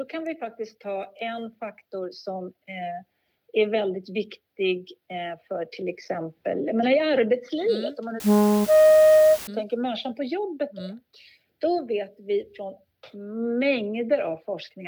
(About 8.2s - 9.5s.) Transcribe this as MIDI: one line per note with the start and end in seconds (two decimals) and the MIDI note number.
8.25 8.64 56
8.68 9.33 75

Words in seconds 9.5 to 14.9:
mm. tänker människan på jobbet, mm. då vet vi från mängder av forskning